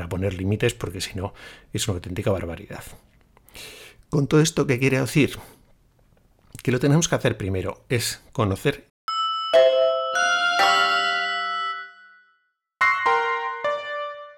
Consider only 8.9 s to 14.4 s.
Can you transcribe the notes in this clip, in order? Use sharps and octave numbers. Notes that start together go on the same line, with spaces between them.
E6
C5 E5
F5 F6 F#6
G3 C#6 E6 B6
C6 C#6 E6 F#6 A#6 C7
A#4 G5 A#5 C6
D5